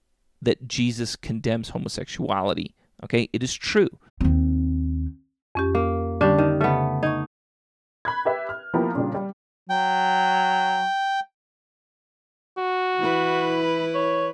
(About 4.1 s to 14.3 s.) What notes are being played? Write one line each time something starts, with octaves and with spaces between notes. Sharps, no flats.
D#2 C4
F2 C#4 G4
A#3
D3 G3 C#4 D4 G4
D#3
C#3 A3 B3
D#4 C#6 G#6
B5 F#6 G#6
G4 B4 E5
F6
F3 A#3 B3 E4 G4 A#4
A#2 C#3 G3 D4 G4
G3
F#3 G5
F#4
E3 E4 B4
C#5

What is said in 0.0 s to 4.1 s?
that Jesus condemns homosexuality. Okay, it is true